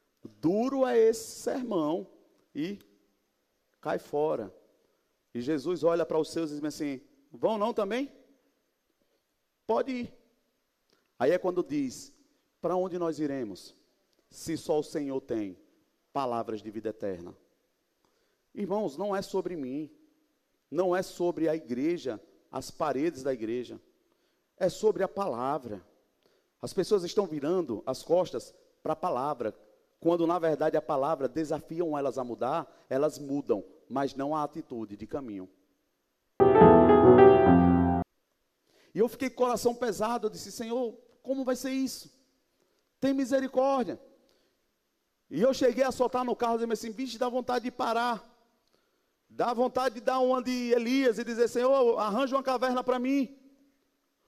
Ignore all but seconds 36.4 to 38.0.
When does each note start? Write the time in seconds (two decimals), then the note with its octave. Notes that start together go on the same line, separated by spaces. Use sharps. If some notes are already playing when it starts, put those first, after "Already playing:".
Already playing: E2 B2 F#3 G4 G#4
36.55 A4
36.61 E2 G#4
36.89 G#4
37.03 B2 F#3
37.18 G4
37.46 F2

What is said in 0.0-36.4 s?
duro é esse sermão, e cai fora. E Jesus olha para os seus e diz assim, vão não também? Pode ir. Aí é quando diz, para onde nós iremos? Se só o Senhor tem palavras de vida eterna. Irmãos, não é sobre mim, não é sobre a igreja, as paredes da igreja, é sobre a palavra. As pessoas estão virando as costas para a palavra, quando na verdade a palavra desafiam elas a mudar, elas mudam, mas não a atitude de caminho.